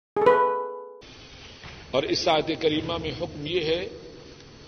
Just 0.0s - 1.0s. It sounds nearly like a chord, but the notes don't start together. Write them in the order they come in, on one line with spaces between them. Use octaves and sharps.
G#4 A4 B4